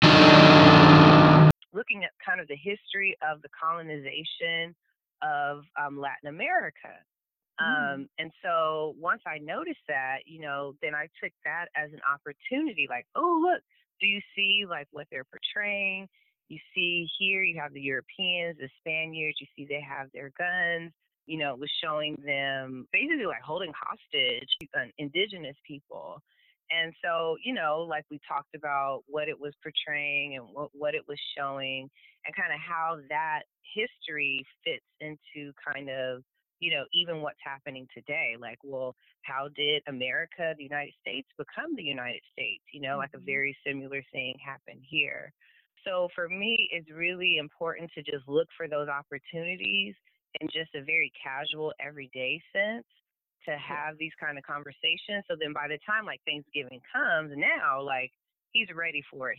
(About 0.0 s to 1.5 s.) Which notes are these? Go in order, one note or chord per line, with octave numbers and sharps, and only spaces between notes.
D#3 F#3 D4 D#4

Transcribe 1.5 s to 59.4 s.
looking at kind of the history of the colonization of um, Latin America. Mm. Um, and so once I noticed that, you know, then I took that as an opportunity, like, oh, look, do you see like what they're portraying? You see here, you have the Europeans, the Spaniards, you see they have their guns. You know, was showing them basically like holding hostage uh, indigenous people. And so, you know, like we talked about what it was portraying and what, what it was showing and kind of how that history fits into kind of you know, even what's happening today. Like, well, how did America, the United States, become the United States? You know, like a Mhm. very similar thing happened here. So for me, it's really important to just look for those opportunities in just a very casual, everyday sense to have these kind of conversations. So then by the time like Thanksgiving comes now, like he's ready for it.